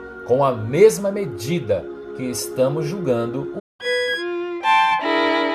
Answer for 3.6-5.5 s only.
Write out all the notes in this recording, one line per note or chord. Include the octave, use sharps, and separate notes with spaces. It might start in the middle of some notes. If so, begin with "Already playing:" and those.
B4 G#6
F4
G5 A5 C6
D4 E4 G#4 A#4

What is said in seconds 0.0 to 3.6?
com a mesma medida que estamos julgando o